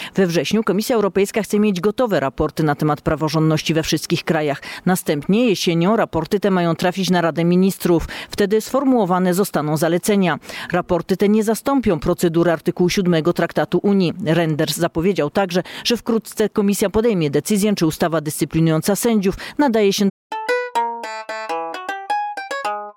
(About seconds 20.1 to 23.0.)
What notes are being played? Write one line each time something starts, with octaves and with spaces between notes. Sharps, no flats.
A4
B4
A#3
A3
A3
E3
F#4
G4
G#5
G5
C#5
G#3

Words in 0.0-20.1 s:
We wrześniu Komisja Europejska chce mieć gotowe raporty na temat praworządności we wszystkich krajach. Następnie jesienią raporty te mają trafić na Radę Ministrów. Wtedy sformułowane zostaną zalecenia. Raporty te nie zastąpią procedury artykułu 7 Traktatu Unii. Renders zapowiedział także, że wkrótce Komisja podejmie decyzję, czy ustawa dyscyplinarna dyscyplinująca sędziów nadaje się